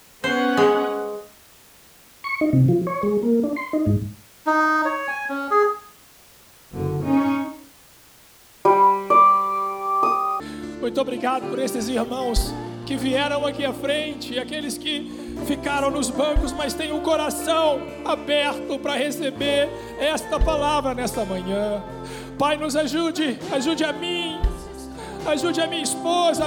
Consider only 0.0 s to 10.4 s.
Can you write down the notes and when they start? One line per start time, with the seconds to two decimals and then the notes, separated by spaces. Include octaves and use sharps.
0.24 B3 C#4 C5 F#5
0.57 G#3
2.24 C#6
2.41 D#4
2.53 C3
2.68 F3
2.87 C#5
3.03 G#3
3.23 A#3
3.44 D4
3.56 C6
3.73 D#4
3.86 G#2
4.47 D#4
4.85 C#5
5.08 G#5
5.29 C#4
5.51 G#4
6.72 F#1 D3
7.03 C#4 D#4
8.65 G3
9.10 D5
10.03 D#6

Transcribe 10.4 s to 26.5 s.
Muito obrigado por esses irmãos que vieram aqui à frente aqueles que ficaram nos bancos, mas têm o coração aberto para receber esta palavra nesta manhã. Pai, nos ajude, ajude a mim, ajude a minha esposa,